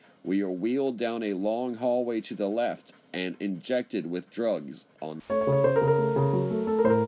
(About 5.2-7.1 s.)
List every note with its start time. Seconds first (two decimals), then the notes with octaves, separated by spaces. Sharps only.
5.30 A3 C#5
5.41 C#5
5.47 C#3
5.52 C#5
5.64 C#3 C5
5.76 A#4
5.81 C#3
5.88 A#4
5.98 A3
6.16 C#3
6.33 F#3
6.50 A3
6.67 A3 A4
6.78 A#4
6.84 A2 C5
6.90 A#4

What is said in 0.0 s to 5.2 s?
We are wheeled down a long hallway to the left and injected with drugs on